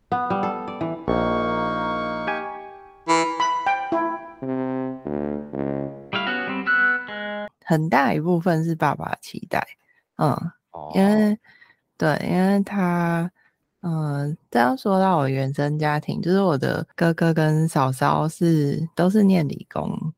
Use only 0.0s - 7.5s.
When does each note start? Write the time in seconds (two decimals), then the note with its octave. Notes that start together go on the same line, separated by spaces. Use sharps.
0.12 B3
0.30 G3
0.43 A4
0.68 D5
0.81 E3
1.08 A#1 A#3 D#4 C#6
2.27 G4 G#5
3.08 E3 E4 A#4
3.40 B5
3.67 G5
3.92 E4
4.42 C3
5.05 D2
5.53 C#2
6.13 G3 A3 E4 F5
6.27 B3 C#4 F#4
6.47 G3 C4
6.66 B3 E6 F#6
7.08 G#3